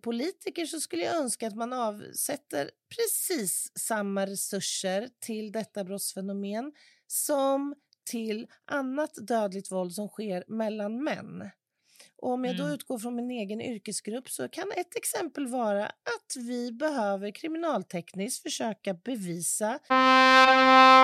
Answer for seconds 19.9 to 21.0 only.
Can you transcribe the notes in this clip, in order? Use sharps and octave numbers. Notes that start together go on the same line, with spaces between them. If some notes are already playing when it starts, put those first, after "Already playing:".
Already playing: C4
C4